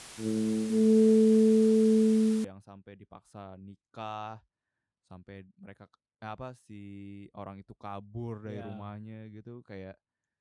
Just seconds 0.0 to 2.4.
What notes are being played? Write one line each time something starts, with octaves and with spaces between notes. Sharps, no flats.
A2
A3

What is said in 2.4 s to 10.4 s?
yang sampai dipaksa nikah, sampai mereka apa si orang itu kabur dari ya. rumahnya gitu kayak